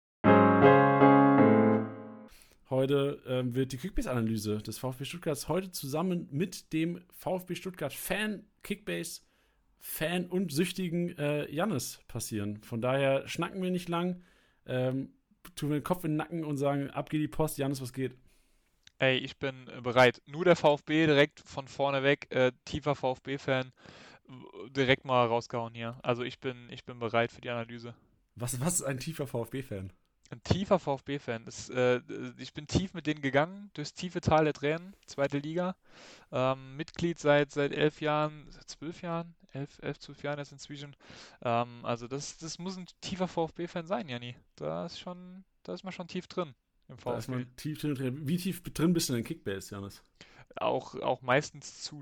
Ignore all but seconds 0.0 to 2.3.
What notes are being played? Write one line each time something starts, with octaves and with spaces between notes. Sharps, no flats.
G#2 F#3 C#4 G#4 C5
C#3 G#3 C#4 G#4 C5
C#3 G#3 C#4 G#4 C5
A2 G#3 C4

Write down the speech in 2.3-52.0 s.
Heute ähm, wird die Kickbase-Analyse des VfB Stuttgarts heute zusammen mit dem VfB Stuttgart-Fan, Kickbase-Fan und süchtigen äh, Jannis passieren. Von daher schnacken wir nicht lang, ähm, tun wir den Kopf in den Nacken und sagen, ab geht die Post. Jannis, was geht? Ey, ich bin äh, bereit. Nur der VfB direkt von vorne weg, äh, tiefer VfB-Fan, direkt mal rausgehauen hier. Also ich bin, ich bin bereit für die Analyse. Was, was ist ein tiefer VfB-Fan? Ein tiefer VfB-Fan. Äh, ich bin tief mit denen gegangen, durchs tiefe Tal der Tränen, zweite Liga. Ähm, Mitglied seit, seit elf Jahren, zwölf Jahren, elf, elf, zwölf Jahren ist inzwischen. Ähm, also das, das muss ein tiefer VfB-Fan sein, Janni. Da ist schon, da ist man schon tief drin. Im VfB. Da ist man tief drin. Wie tief drin bist du in den Kickbase, Janis? Auch, auch meistens zu